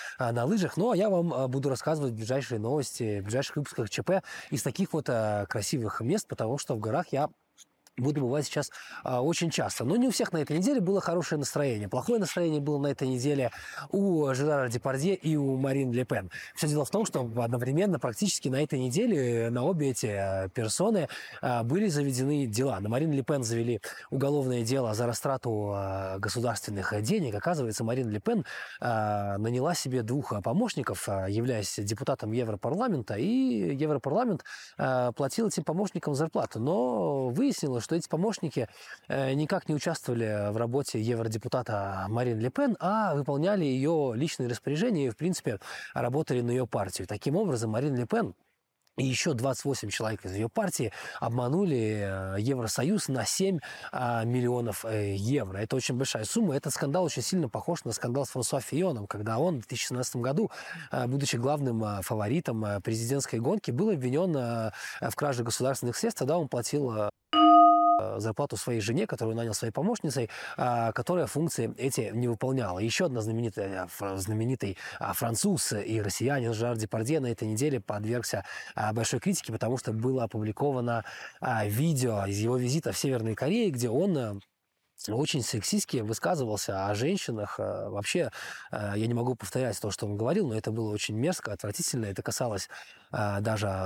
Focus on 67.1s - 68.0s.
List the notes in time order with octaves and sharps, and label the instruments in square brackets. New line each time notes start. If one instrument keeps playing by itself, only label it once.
[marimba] D#4 [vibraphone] F5 D#6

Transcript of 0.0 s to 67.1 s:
а, на лыжах. Ну, а я вам а, буду рассказывать ближайшие новости, в ближайших выпусках ЧП из таких вот красивых мест, потому что в горах я буду бывать сейчас а, очень часто. Но не у всех на этой неделе было хорошее настроение. Плохое настроение было на этой неделе у Жерара Депардье и у Марин Ле Пен. Все дело в том, что одновременно практически на этой неделе на обе эти а, персоны а, были заведены дела. На Марин Ле Пен завели уголовное дело за растрату а, государственных денег. Оказывается, Марин Ле Пен а, наняла себе двух помощников, а, являясь депутатом Европарламента, и Европарламент а, платил этим помощникам зарплату. Но выяснилось, что эти помощники э, никак не участвовали в работе евродепутата Марин Ле Пен, а выполняли ее личные распоряжения и, в принципе, работали на ее партию. Таким образом, Марин Ле Пен и еще 28 человек из ее партии обманули э, Евросоюз на 7 а, миллионов э, евро. Это очень большая сумма. Этот скандал очень сильно похож на скандал с Франсуа Фионом, когда он в 2017 году, э, будучи главным фаворитом президентской гонки, был обвинен в краже государственных средств. Тогда он платил